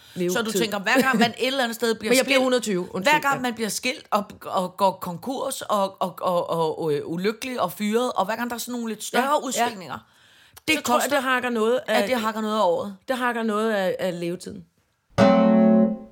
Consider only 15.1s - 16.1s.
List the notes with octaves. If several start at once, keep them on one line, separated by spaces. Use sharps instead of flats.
F#3 A3 C4